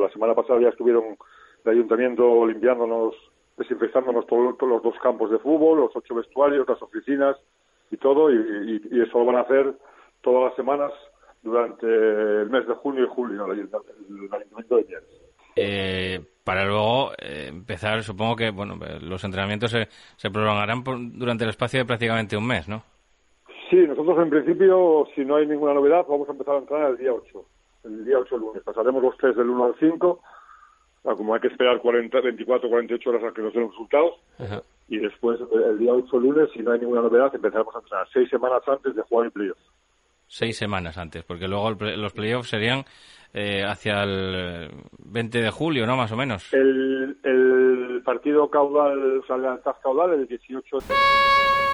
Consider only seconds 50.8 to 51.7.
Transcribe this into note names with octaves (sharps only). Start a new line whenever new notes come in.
C#5